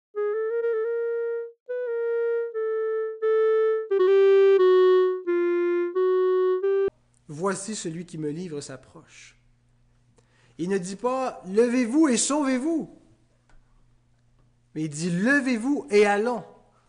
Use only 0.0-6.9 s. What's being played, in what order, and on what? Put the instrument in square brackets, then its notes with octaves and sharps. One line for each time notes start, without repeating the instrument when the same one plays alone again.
[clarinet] G#4
A4
A#4
A#4
A4
A#4
B4
A#4
A4
A4
G4
F#4
G4
F#4
F4
F#4
G4